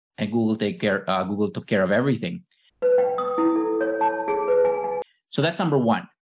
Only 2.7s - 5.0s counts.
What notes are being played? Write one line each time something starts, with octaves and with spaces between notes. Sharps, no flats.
B4
G5
D#6
E4
A4
C#5
A5
G#4
B4
G#5
G#5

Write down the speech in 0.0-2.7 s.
and Google take care, uh, Google took care of everything.